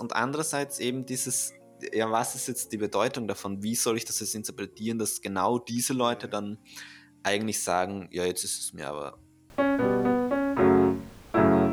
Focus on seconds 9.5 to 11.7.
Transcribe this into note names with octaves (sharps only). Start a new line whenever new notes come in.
C#4
B2 G3 B3
B3
C#4
F#2 C#3 F#3 A3
F#2 C#3 F#3 A3 E4